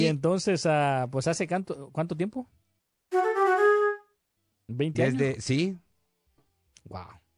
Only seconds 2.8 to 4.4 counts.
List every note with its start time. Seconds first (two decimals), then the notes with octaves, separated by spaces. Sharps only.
3.12 F#4
3.23 A4
3.35 G4
3.46 F#4
3.57 G#4